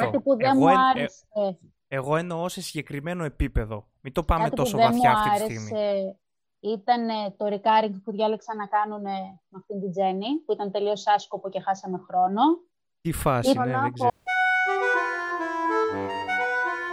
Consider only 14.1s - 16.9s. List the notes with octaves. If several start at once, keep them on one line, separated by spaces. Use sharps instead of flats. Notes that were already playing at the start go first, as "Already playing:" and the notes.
F#5
G4
B4
F4
E4
A4
G2
A#5
F#5
B4
F4